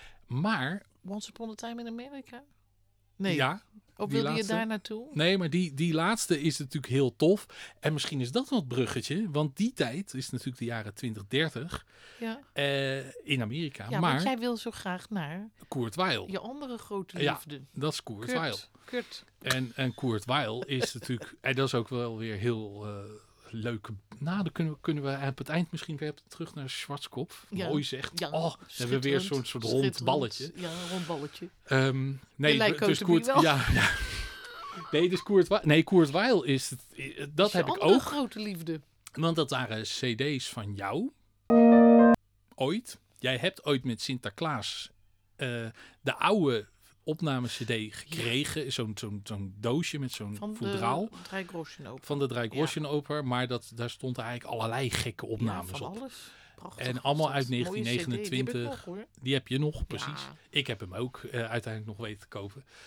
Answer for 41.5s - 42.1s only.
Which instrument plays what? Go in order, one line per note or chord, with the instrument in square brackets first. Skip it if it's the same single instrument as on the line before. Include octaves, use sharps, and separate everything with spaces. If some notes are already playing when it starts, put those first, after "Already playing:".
Already playing: [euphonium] A#3 [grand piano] D#5
[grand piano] D5
C5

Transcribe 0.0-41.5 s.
Maar Once Upon a Time in America? Nee. Ja, Of wilde je daar naartoe? Nee, maar die, die laatste is natuurlijk heel tof. En misschien is dat het bruggetje. Want die tijd is natuurlijk de jaren 20, 30 Ja. eh, in Amerika. Ja, maar want jij wil zo graag naar Kurt Weill, je andere grote Ja, liefde. dat is Kurt. Kurt. Kurt. En, en Kurt Weill is natuurlijk... En dat is ook wel weer heel eh leuke... Nou, dan kunnen we, kunnen we op het eind misschien weer terug naar Schwarzkopf. Ja. Mooi zeg. Ja, oh, hebben we weer zo'n soort rond balletje. Ja, een rond balletje. Ehm, nee, lijkt dus Koert, wel. ja, ja. Nee, dus Koert, nee, Koert Weill is het, dat Is heb ik ook. grote liefde. Want dat waren cd's van jou,